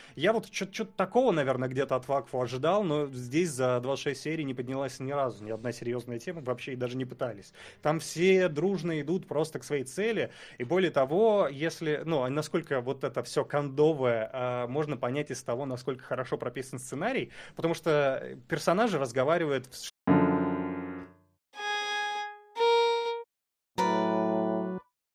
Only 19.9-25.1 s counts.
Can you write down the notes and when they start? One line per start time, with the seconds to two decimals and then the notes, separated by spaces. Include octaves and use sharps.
20.07 F#2 D3 F3
21.56 G#4 G#5
22.57 A#4
23.78 A2 F#3 A#4 B4 D5